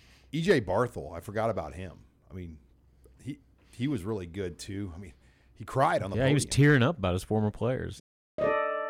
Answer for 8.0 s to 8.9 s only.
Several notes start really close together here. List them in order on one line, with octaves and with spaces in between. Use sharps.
D#5 D5 A4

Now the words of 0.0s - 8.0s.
EJ Barthel, I forgot about him. I mean, he he was really good too. I mean, he cried on the Yeah, he was tearing up about his former players.